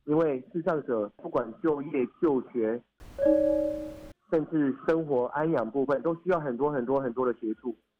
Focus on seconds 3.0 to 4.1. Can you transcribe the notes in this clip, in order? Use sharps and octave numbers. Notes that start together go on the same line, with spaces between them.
D#4 C#5 D5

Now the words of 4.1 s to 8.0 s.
甚至生活安养部分，都需要很多很多很多的协助。